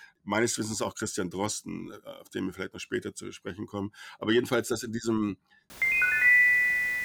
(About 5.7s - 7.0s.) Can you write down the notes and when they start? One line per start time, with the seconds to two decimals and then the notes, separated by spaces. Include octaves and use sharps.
5.82 C7
5.92 D#7
6.02 F#6
6.12 A6
6.22 B6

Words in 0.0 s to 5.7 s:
meines Wissens auch Christian Drosten, äh, auf den wir vielleicht noch später zu sprechen kommen. Aber jedenfalls, dass in diesem